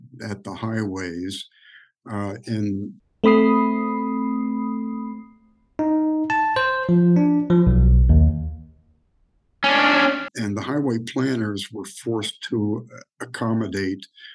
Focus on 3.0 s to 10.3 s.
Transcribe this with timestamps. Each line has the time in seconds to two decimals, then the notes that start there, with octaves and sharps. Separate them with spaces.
3.24 A3 C4 B5 D#6 C7
5.79 D#4
6.30 A5
6.56 C5
6.89 F3
7.16 D4
7.50 F3
7.67 B1
8.09 D#2
9.64 C#4 D4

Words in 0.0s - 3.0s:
at the highways uh, and